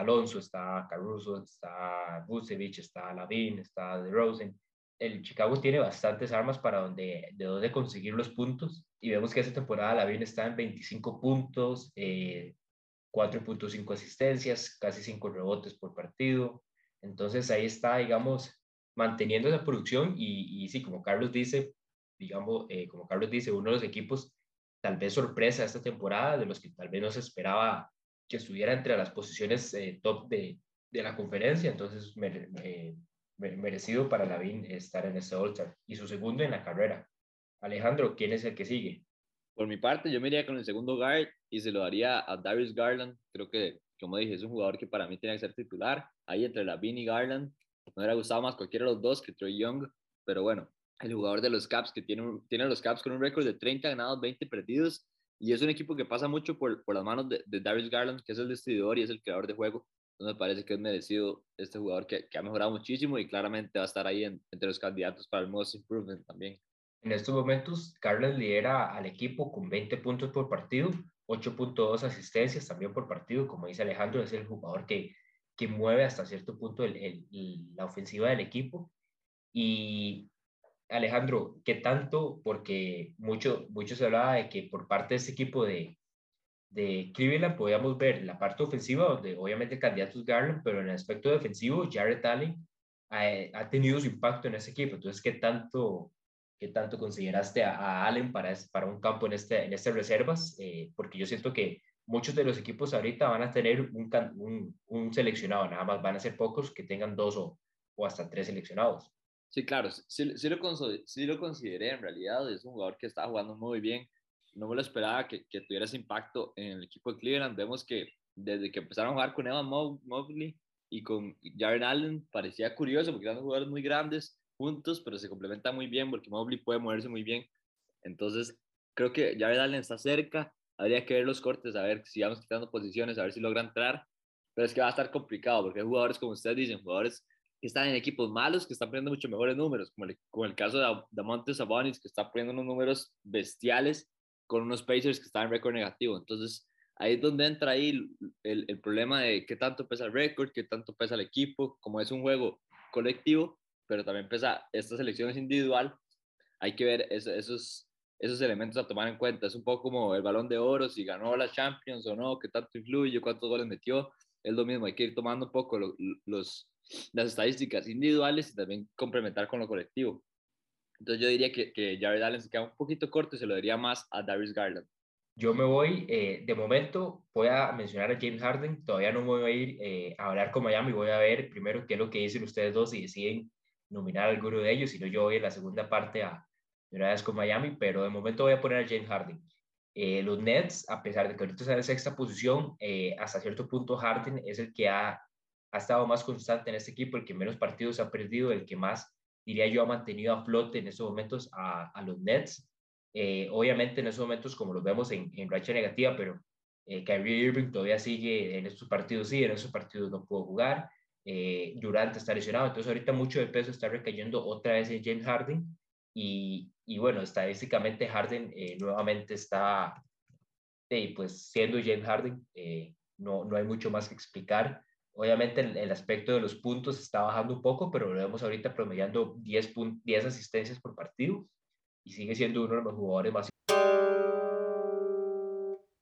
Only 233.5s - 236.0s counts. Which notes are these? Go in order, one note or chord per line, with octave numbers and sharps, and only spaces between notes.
G3 G#3 G4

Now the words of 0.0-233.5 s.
Alonso, está Caruso, está Vucevic, está Lavin, está DeRozan. El Chicago tiene bastantes armas para donde, de dónde conseguir los puntos y vemos que esta temporada Lavin está en 25 puntos, eh, 4.5 asistencias, casi 5 rebotes por partido. Entonces ahí está, digamos, manteniendo esa producción y, y sí, como Carlos dice, digamos, eh, como Carlos dice, uno de los equipos tal vez sorpresa esta temporada, de los que tal vez no se esperaba que estuviera entre las posiciones eh, top de, de, la conferencia, entonces merecido para Lavin estar en este All-Star y su segundo en la carrera. Alejandro, ¿quién es el que sigue? Por mi parte, yo me iría con el segundo guard y se lo daría a Darius Garland. Creo que, como dije, es un jugador que para mí tiene que ser titular. Ahí entre Lavin y Garland, me hubiera gustado más cualquiera de los dos que Troy Young, pero bueno, el jugador de los Caps que tiene, tiene los Caps con un récord de 30 ganados, 20 perdidos, y es un equipo que pasa mucho por, por las manos de, de, Darius Garland, que es el destruidor y es el creador de juego. Entonces me parece que es merecido este jugador que, que ha mejorado muchísimo y claramente va a estar ahí entre los candidatos para el Most Improvement también. En estos momentos, Garland lidera al equipo con 20 puntos por partido, 8.2 asistencias también por partido. Como dice Alejandro, es el jugador que, que mueve hasta cierto punto el, el, la ofensiva del equipo. Y Alejandro, ¿qué tanto? Porque mucho, mucho se hablaba de que por parte de este equipo de, de Cleveland podíamos ver la parte ofensiva, donde obviamente el candidato es Garland, pero en el aspecto defensivo, Jared Allen ha, ha, tenido su impacto en ese equipo. Entonces, ¿qué tanto, qué tanto consideraste a, a Allen para, para un campo en, este, en estas reservas? Eh, porque yo siento que muchos de los equipos ahorita van a tener un, un, un, seleccionado, nada más van a ser pocos que tengan dos o, o hasta tres seleccionados. Sí, claro, sí, sí, lo, sí lo consideré en realidad, es un jugador que está jugando muy bien, no me lo esperaba que, que tuviera ese impacto en el equipo de Cleveland, vemos que desde que empezaron a jugar con Evan Mobley y con Jared Allen parecía curioso porque eran jugadores muy grandes juntos, pero se complementan muy bien porque Mobley puede moverse muy bien, entonces creo que Jared Allen está cerca, habría que ver los cortes, a ver si vamos quitando posiciones, a ver si logra entrar, pero es que va a estar complicado porque hay jugadores, como ustedes dicen, jugadores que están en equipos malos, que están poniendo mucho mejores números, como el, el caso de Damonte Sabonis, que está poniendo unos números bestiales con unos Pacers que están en récord negativo. Entonces, ahí es donde entra ahí el, el, problema de qué tanto pesa el récord, qué tanto pesa el equipo, como es un juego colectivo, pero también pesa esta selección es individual, hay que ver eso, esos, esos elementos a tomar en cuenta. Es un poco como el balón de oro, si ganó la Champions o no, qué tanto influye, cuántos goles metió, es lo mismo, hay que ir tomando un poco lo, los las estadísticas individuales y también complementar con lo colectivo. Entonces yo diría que, que Jared Allen se queda un poquito corto y se lo diría más a Darius Garland. Yo me voy, eh, de momento voy a mencionar a James Harden, todavía no me voy a ir eh, a hablar con Miami, voy a ver primero qué es lo que dicen ustedes dos y deciden nominar a alguno de ellos, si no yo voy en la segunda parte a vez con Miami, pero de momento voy a poner a James Harden. Eh, los Nets, a pesar de que ahorita están en sexta posición, eh, hasta cierto punto Harden es el que ha ha estado más constante en este equipo, el que menos partidos ha perdido, el que más, diría yo, ha mantenido a flote en estos momentos a, a los Nets. Eh, obviamente en estos momentos, como los vemos en, en racha negativa, pero eh, Kyrie Irving todavía sigue en estos partidos, sí, en esos partidos no pudo jugar. Eh, Durant está lesionado, entonces ahorita mucho de peso está recayendo otra vez en James Harden. Y, y bueno, estadísticamente Harden eh, nuevamente está, pues siendo James Harden, eh, no, no hay mucho más que explicar. Obviamente el, aspecto de los puntos está bajando un poco, pero lo vemos ahorita promediando 10, 10 asistencias por partido y sigue siendo uno de los jugadores más